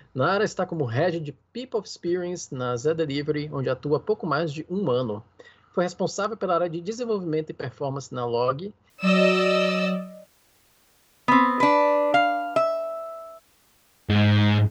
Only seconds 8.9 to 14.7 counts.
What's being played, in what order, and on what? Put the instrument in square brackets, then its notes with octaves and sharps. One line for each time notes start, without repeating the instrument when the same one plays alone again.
[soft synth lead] F#3 [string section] D5 D#5 E6
[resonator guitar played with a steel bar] B3 C4
D4 B4
F5
E5
[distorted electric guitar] G#2